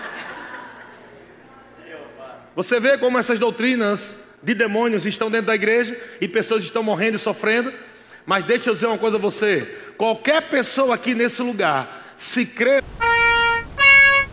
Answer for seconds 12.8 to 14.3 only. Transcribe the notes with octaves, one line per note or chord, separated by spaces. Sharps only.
A#4
C#5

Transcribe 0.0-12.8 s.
Você vê como essas doutrinas de demônios estão dentro da igreja e pessoas estão morrendo e sofrendo. Mas deixa eu dizer uma coisa a você: qualquer pessoa aqui nesse lugar, se crê